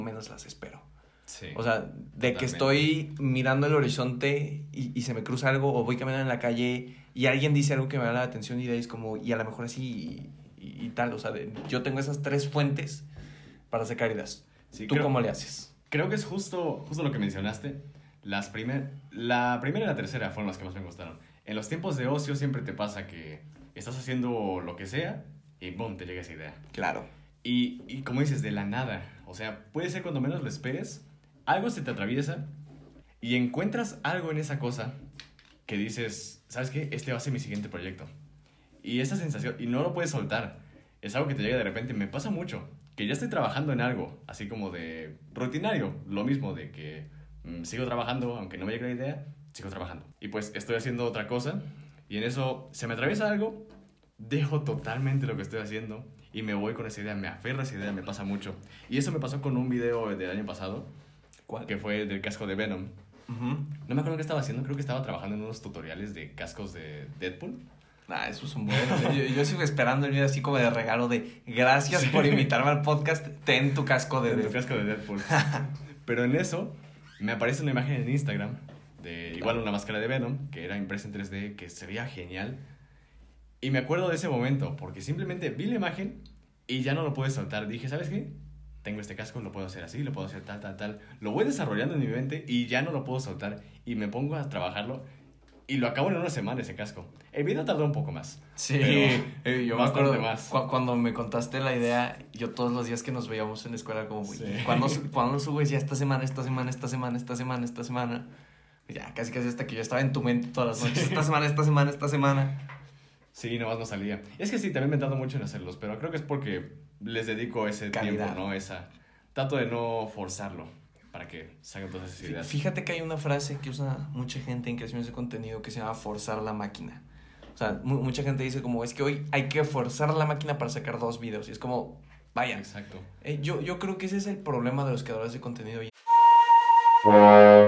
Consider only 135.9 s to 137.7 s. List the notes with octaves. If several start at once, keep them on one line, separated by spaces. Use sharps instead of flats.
A#5
G#2